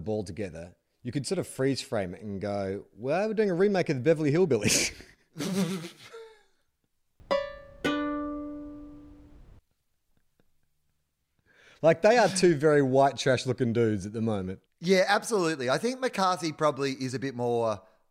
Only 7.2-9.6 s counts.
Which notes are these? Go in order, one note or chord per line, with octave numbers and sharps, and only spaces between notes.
C#5 D5 B5
D4 B4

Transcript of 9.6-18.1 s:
like they are two very white trash looking dudes at the moment. Yeah, absolutely. I think McCarthy probably is a bit more